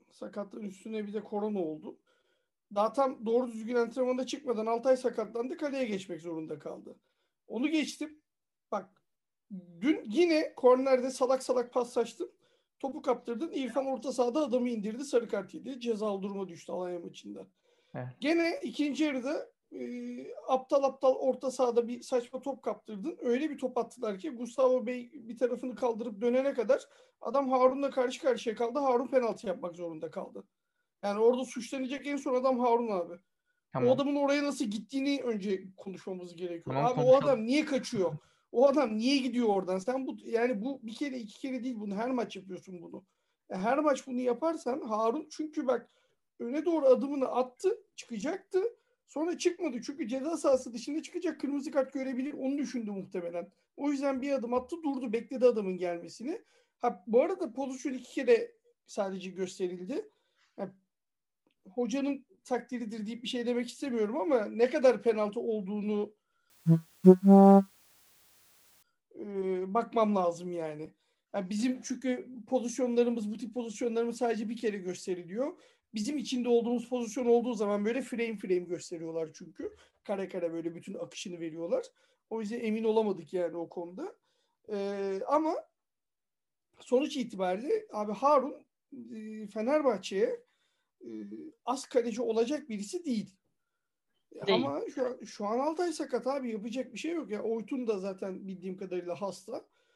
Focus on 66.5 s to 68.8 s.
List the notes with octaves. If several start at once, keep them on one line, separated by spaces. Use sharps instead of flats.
E3
F#3
G3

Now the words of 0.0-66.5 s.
Sakatlığın üstüne bir de korona oldu. Daha tam doğru düzgün antrenmanda çıkmadan Altay sakatlandı. Kaleye geçmek zorunda kaldı. Onu geçtim. Bak dün yine kornerde salak salak pas saçtım. Topu kaptırdın. İrfan orta sahada adamı indirdi. Sarı kart yedi. Cezalı duruma düştü Alanya maçında. Evet. Gene ikinci yarıda e, aptal aptal orta sahada bir saçma top kaptırdın. Öyle bir top attılar ki Gustavo Bey bir tarafını kaldırıp dönene kadar adam Harun'la karşı karşıya kaldı. Harun penaltı yapmak zorunda kaldı. Yani orada suçlanacak en son adam Harun abi. O Tamam. adamın oraya nasıl gittiğini önce konuşmamız gerekiyor. Tamam, abi o konuşalım. adam niye kaçıyor? O adam niye gidiyor oradan? Sen bu yani bu bir kere iki kere değil bunu her maç yapıyorsun bunu. E, her maç bunu yaparsan Harun çünkü bak öne doğru adımını attı, çıkacaktı. Sonra çıkmadı çünkü ceza sahası dışında çıkacak kırmızı kart görebilir. Onu düşündü muhtemelen. O yüzden bir adım attı, durdu, bekledi adamın gelmesini. Ha bu arada pozisyon iki kere sadece gösterildi. Hocanın takdiridir deyip bir şey demek istemiyorum ama ne kadar penaltı olduğunu